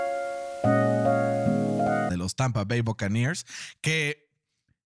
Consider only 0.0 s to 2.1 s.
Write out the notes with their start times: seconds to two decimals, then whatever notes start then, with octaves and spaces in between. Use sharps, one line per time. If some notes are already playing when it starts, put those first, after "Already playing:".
Already playing: C#5 F5
0.64 A#2 G#3 C#4 D#5 F#5
1.05 C#5 F5
1.46 D#3 G#3 B3
1.79 F5
1.86 D#5 F#5